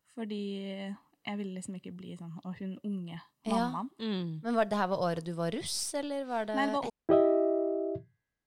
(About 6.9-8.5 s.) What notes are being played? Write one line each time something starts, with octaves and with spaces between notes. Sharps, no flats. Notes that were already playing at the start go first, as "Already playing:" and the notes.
E4 G4 D#5 E5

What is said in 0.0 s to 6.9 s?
Fordi jeg ville liksom ikke bli sånn Og hun unge Ja. Mm. Men var det her var året du var russ, eller var det Nei, det var